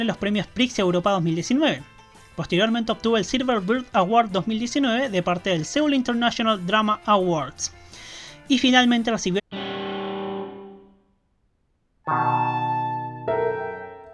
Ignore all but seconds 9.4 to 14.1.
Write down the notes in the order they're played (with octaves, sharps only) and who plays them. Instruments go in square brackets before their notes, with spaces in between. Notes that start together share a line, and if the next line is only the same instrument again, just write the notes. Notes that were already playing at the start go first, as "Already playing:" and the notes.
[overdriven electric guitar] G3 C#4
[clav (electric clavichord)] B2 D#3 [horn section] A5
[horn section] F#2 G5 [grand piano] A4 A#4 E5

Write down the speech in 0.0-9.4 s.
en los premios Prix Europa 2019. Posteriormente obtuvo el Silver Bird Award 2019 de parte del Seoul International Drama Awards. Y finalmente recibió